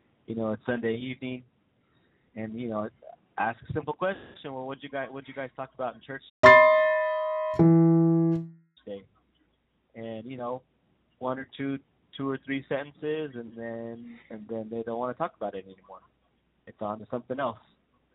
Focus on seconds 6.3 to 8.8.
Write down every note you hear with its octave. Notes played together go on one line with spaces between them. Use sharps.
D#5 B5 C6 A6 C7
E3